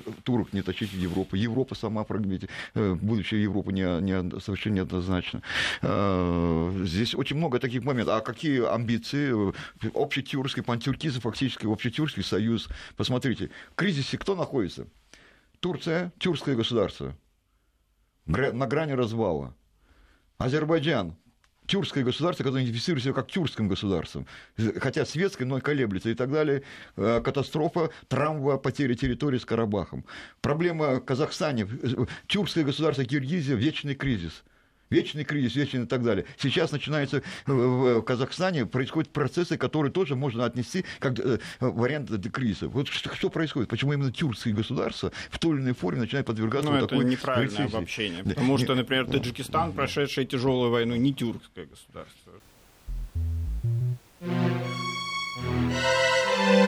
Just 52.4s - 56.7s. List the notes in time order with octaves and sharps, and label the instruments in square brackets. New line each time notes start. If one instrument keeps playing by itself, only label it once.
[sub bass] E1
E2
A1
A#2
B2
[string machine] B2 F3
C#6
E2 B2
C5 E5 A#5 B5 F#6 B6
G3 B4 C5 A5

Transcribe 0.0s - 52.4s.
турок не тащить в Европу. Европа сама, будущее Европы не, не, совершенно неоднозначно. Здесь очень много таких моментов. А какие амбиции? Общетюркский, пантюркизм, фактически общетюркский союз. Посмотрите, в кризисе кто находится? Турция, тюркское государство на грани развала. Азербайджан тюркское государство, которое идентифицирует себя как тюркским государством, хотя светское, но колеблется и так далее. Э, катастрофа, травма, потеря территории с Карабахом. Проблема в Казахстане, тюркское государство Киргизия, вечный кризис– Вечный кризис, вечный и так далее. Сейчас начинается в Казахстане, происходят процессы, которые тоже можно отнести как э, вариант кризиса. Вот что, что происходит? Почему именно тюркские государства в той или иной форме начинают подвергаться ну, вот это такой неправильное рецессии? обобщение. Потому что, например, Таджикистан, прошедший тяжелую войну, не тюркское государство.